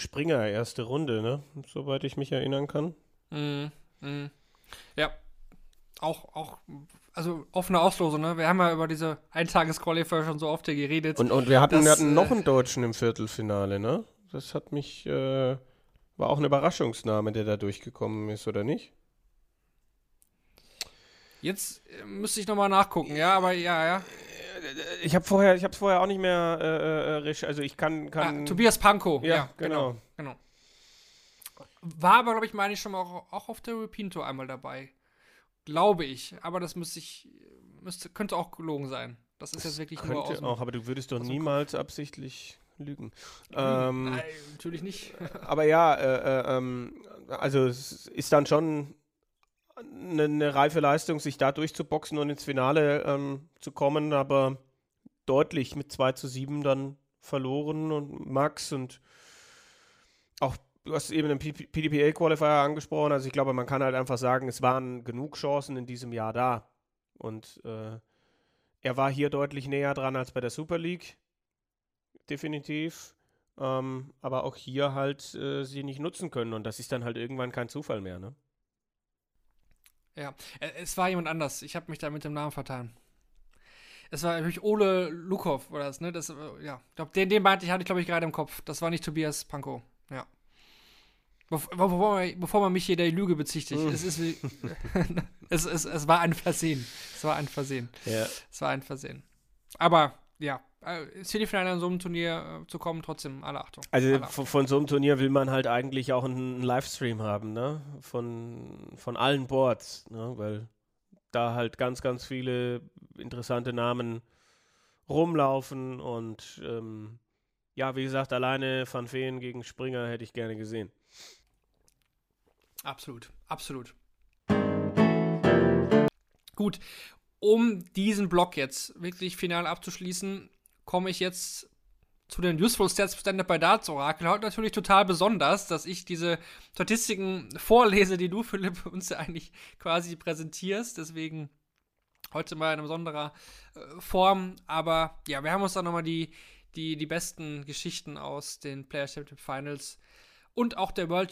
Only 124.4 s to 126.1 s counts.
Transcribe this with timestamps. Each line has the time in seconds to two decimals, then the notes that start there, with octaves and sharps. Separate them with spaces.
124.50 G2 D#3 G#3 C4
124.97 E3 A3 C#4 F#4 A4
125.43 F2 C3 E3 G3 A#3
125.91 D3 F3 A3